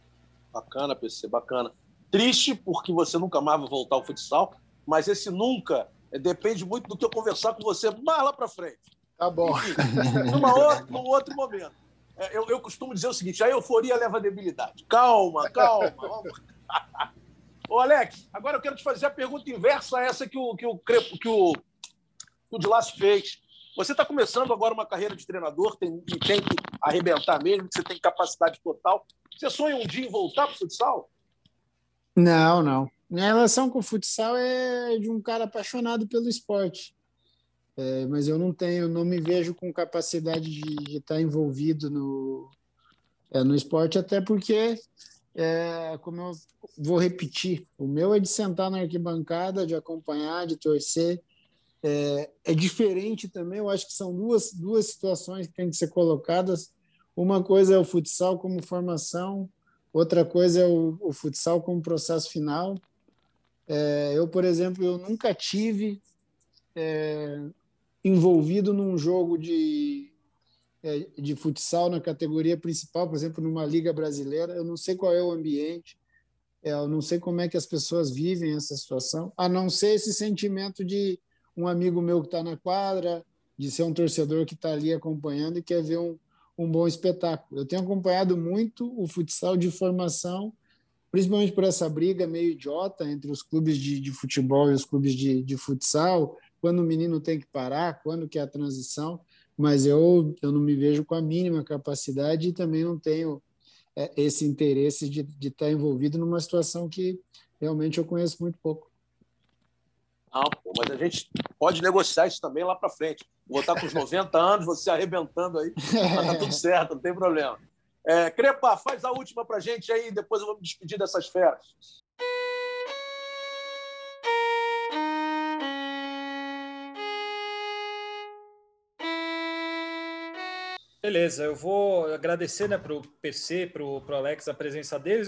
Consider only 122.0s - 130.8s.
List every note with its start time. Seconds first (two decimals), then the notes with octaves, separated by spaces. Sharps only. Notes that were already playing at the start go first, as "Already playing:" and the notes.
122.19 B4
122.87 C#5
124.23 A#4
124.91 D#4
125.60 C#4
126.96 G#4
129.01 E4
130.36 F#4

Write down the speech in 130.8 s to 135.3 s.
Beleza, eu vou agradecer né, para o PC, para o Alex a presença deles.